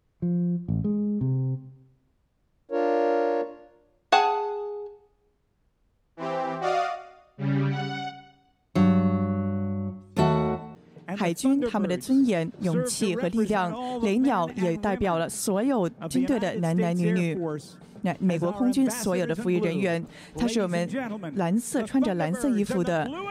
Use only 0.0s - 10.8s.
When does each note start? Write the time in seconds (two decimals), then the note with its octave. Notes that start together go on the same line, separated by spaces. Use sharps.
0.22 F3
0.68 A1
0.84 G#3
1.21 C3
2.72 D4 F4 A#4 C#5
4.12 G#4 F#5 A5
6.17 E3 C4 G4
6.60 F#4 D5 D#5 F5 D#6
7.37 C#3 G3
7.69 F#5
8.75 G2 F#3
10.16 D#2 A3 F#4 F#5